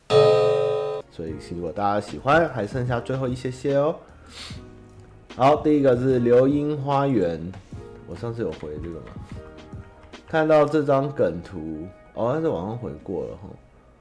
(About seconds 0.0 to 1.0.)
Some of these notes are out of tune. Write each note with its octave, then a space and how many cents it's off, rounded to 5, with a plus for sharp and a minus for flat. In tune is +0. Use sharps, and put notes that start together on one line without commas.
D3 -45 C4 -5 D#5 +0